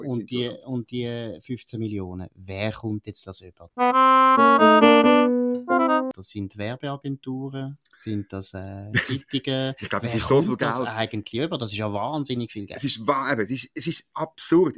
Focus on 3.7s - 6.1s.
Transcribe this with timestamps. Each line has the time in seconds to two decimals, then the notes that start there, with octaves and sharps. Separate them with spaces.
3.79 B3
3.93 C4
4.37 A#3 C#4
4.59 A3 D#4
4.81 A#3 D4
5.04 B3 D4
5.69 C4 F4
5.79 E4
5.88 D#4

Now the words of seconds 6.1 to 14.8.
Das sind Werbeagenturen? Sind das äh, Zeitungen? ich glaube, es ist so viel kommt das Geld. eigentlich über? Das ist ja wahnsinnig viel Geld. Es ist eben, es ist, es ist absurd.